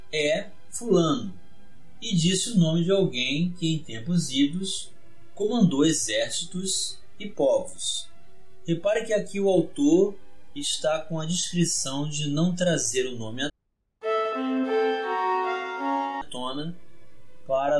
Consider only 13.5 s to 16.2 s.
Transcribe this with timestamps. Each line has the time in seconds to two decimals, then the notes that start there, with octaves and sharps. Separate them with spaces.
14.03 A4 E5
14.34 C4
14.65 A4 G5
15.05 F#4 A#5
15.46 F5
15.79 C#4 A#5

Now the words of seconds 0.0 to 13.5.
é Fulano, e disse o nome de alguém que em tempos idos comandou exércitos e povos. Repare que aqui o autor está com a descrição de não trazer o nome à